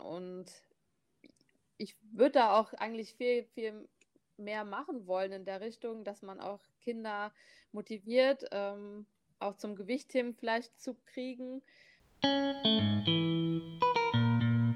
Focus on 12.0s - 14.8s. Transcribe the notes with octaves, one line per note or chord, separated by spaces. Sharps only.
C#4
A3
G#2
E3
B4
A#4
A#2
A#2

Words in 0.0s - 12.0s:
Und ich würde da auch eigentlich viel, viel mehr machen wollen in der Richtung, dass man auch Kinder motiviert, ähm, auch zum Gewichtheben vielleicht zu kriegen.